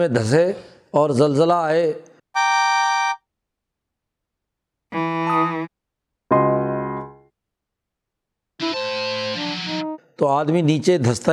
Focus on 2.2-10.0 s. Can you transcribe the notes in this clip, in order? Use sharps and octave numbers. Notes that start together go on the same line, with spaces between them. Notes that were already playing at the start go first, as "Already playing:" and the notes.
G5 A#5 D6
E3
A5 D#6
C#2 F#4 D#5 C6
D4 E4 B4
A2 C5 A5
F3 F#3 D4
D#4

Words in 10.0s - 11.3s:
تو آدمی نیچے دھستا